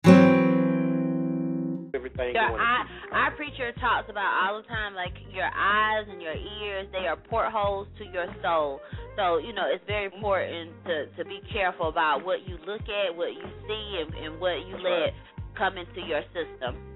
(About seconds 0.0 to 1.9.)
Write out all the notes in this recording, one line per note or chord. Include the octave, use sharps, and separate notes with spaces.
E3 F#3 C4